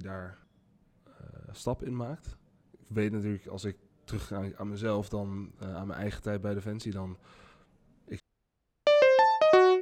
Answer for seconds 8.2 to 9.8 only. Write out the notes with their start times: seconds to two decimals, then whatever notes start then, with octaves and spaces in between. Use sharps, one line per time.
8.87 D5
9.02 C5
9.19 A5
9.41 D#5
9.53 F#4